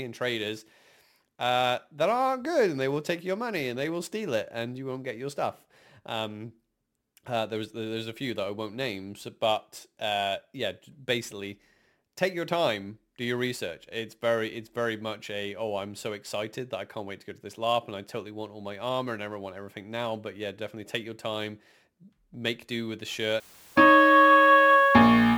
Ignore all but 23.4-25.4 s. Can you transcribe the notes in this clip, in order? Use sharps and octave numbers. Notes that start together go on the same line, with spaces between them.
D#4 C#5 C#6
A#1 A#3 G#5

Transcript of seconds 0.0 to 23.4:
and traders uh, that aren't good and they will take your money and they will steal it and you won't get your stuff. Um, uh, there's there's a few that I won't name, but uh, yeah, basically, take your time, do your research. It's very it's very much a oh I'm so excited that I can't wait to go to this LARP and I totally want all my armor and I want everything now. But yeah, definitely take your time, make do with a shirt